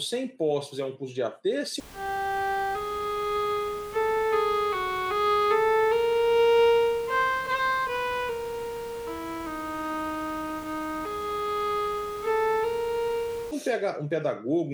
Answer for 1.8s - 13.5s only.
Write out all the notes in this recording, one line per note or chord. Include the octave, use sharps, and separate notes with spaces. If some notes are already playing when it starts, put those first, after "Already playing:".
G4
G#4
A4
G#4
F#4
G#4
A4
A#4
C5
C5
B4
A#4
E4
D#4
D#4
G#4
A4
A#4